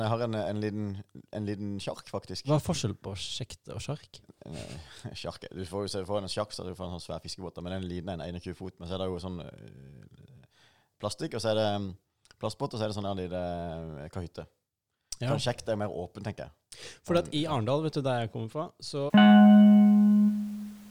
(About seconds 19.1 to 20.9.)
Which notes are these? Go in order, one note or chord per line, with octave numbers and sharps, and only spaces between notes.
G#3 F#5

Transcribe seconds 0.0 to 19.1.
jeg har en, en, liten, en liten sjark, faktisk. Hva er forskjell på sjekte og sjark? Eh, Sjark Du får jo se, får en sjark, så du får en sånn svær fiskebåt, men en liten en, 21 fot. Men så er det jo sånn eh, plastikk, og så er det mm, plastbåt, og så er det sånn en liten eh, kahytte. Ja. Sånn er mer åpen, tenker jeg. For at i Arendal, vet du der jeg kommer fra, så